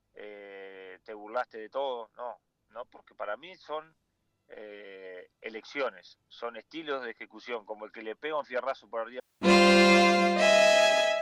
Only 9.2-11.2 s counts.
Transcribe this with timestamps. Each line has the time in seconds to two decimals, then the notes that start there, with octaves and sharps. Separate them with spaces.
9.43 G3 F4 C5 F5
10.38 D#5 E5 G#5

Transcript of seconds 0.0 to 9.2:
eh, te burlaste de todo. No, no, porque para mí son eh, elecciones, son estilos de ejecución, como el que le pega un fierrazo por arriba